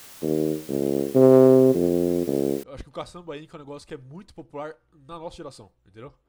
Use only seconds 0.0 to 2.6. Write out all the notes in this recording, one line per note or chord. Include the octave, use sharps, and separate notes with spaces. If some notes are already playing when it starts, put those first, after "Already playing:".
D#2
C#2
C3
F2
C#2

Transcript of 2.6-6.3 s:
Eu acho que o Caçamba Inc. é um negócio que é muito popular na nossa geração, entendeu?